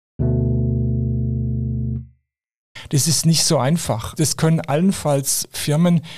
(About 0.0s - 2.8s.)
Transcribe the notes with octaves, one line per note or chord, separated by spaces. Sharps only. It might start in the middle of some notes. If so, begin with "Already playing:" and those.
D2 B2 A3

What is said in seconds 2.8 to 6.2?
Das ist nicht so einfach. Das können allenfalls Firmen,